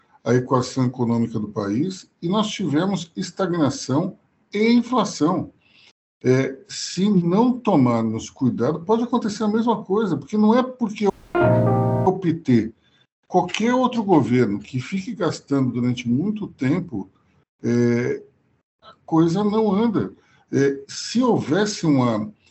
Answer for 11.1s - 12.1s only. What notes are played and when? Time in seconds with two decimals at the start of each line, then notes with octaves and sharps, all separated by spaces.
11.35 F4
11.40 C2 A#2 F3 D#4
11.66 G4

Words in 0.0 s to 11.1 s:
a equação econômica do país e nós tivemos estagnação e inflação. É, se não tomarmos cuidado, pode acontecer a mesma coisa, porque não é porque é